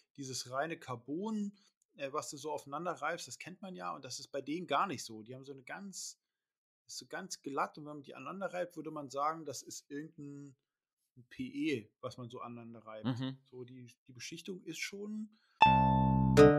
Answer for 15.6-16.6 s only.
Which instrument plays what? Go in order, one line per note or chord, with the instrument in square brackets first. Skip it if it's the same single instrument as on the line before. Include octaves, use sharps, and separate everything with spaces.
[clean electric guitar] C2 A5
[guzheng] D3 D#5